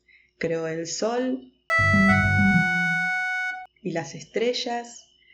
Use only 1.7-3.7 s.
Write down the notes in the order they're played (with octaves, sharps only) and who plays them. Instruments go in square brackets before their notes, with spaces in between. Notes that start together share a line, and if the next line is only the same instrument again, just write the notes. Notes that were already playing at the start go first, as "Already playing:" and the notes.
Already playing: [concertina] E5
[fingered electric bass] G1
G3
[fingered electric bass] G1 [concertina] F#5
[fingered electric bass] G1
G3
F3